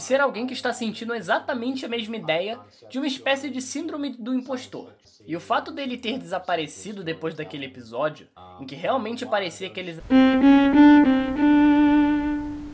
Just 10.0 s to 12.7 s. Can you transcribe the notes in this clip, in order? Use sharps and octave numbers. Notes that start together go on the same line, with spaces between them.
C4
C#4
D4
C4
D4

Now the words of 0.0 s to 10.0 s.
ser alguém que está sentindo exatamente a mesma ideia de uma espécie de síndrome do impostor. E o fato dele ter desaparecido depois daquele episódio, em que realmente parecia que eles